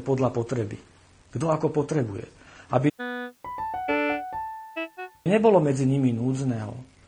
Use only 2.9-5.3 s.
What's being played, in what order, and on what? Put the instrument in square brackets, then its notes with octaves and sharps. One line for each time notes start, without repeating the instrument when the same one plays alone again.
[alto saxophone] B3
[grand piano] B5
A5
F#5
[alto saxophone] D4 [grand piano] A4
[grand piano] F#5
A5
[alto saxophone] E4
F#4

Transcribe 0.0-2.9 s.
podľa potreby. Kto ako potrebuje. Aby